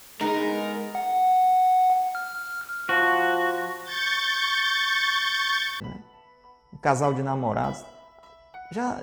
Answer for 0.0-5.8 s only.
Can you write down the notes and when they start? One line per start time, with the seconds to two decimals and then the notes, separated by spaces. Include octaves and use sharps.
0.21 G#3 B3 D#4 A#4
0.95 F#5
2.15 F6
2.89 F3 F#4
3.84 C#6 G6 A6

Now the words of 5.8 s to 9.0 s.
Né? Um casal de namorados já,